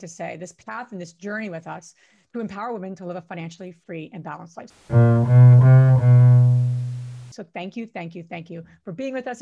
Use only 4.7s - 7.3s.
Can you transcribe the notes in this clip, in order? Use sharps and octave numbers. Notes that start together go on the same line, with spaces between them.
A#2
B2
C3
B2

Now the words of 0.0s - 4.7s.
to say, this path and this journey with us to empower women to live a financially free and balanced life.